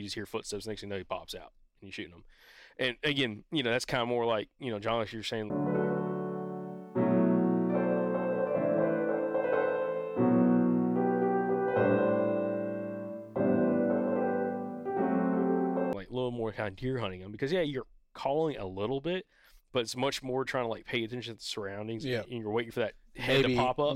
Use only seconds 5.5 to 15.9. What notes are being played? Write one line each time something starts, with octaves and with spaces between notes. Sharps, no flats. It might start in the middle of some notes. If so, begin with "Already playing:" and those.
Already playing: D3 F#3 A3 D4
B4
F#4 A4
B2 F#3 A3 E4
D5
A4 C5
A4 C5
B4
C5
D5
E3 A3 D4 C5 E5
C5
B4 D5
A4 C5
C5
B4
A4 C5
B2 F#3 B3 E4
G4 B4
G4
G4 B4
B4
A2 G3 D4 A4 C5
A2 E3 G3 B3 D4 C5 E5
B4 D5
A4 C5
C5
G4 B4
G4
F#3 A3 C4 F#4
A4
G4
A4 C5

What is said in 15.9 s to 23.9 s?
like a little more kind of deer hunting them because yeah, you're calling a little bit, but it's much more trying to like pay attention to the surroundings. Yeah. and you're waiting for that head maybe to pop up.